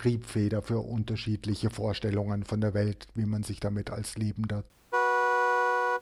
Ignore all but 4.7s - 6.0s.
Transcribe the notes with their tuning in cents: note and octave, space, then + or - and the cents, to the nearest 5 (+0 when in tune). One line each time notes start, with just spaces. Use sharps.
F#4 +0 B4 -15